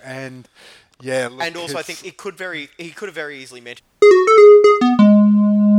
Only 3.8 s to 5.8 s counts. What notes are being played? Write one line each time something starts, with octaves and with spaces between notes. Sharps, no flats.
G#4
F#4
A4
G#4
G#4
B3
G#3